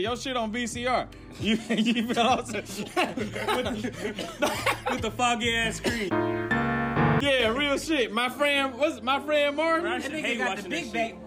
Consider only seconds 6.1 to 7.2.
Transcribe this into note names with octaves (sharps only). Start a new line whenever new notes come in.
A2 D#4 F4
C#2 A#3 A6
G1 D2 B2 D3 E3 A#3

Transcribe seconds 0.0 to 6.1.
Your shit on VCR. You, you feel what I'm? With the foggy ass screen.